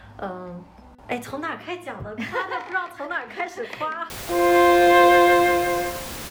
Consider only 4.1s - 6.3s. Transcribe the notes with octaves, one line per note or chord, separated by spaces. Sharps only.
F4 C5